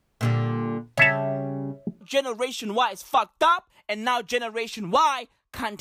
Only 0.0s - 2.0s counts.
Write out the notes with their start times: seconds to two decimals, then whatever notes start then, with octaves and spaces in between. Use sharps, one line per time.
0.21 A#2 D3 G3
0.97 C#3 G3 C#5 E5 A5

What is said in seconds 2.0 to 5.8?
Generation Y is fucked up, and now Generation Y can't